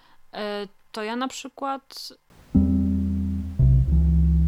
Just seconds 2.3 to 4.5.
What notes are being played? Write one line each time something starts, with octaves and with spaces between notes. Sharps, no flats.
E2 G3 C4
B1 C3
C#2 E3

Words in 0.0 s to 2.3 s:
E, to ja na przykład